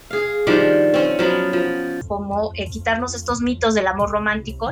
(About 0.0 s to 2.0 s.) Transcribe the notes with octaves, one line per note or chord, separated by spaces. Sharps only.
G#4 F5
D#3 F3 G3 D4
C4 C#4
F3 F#3 B3
F3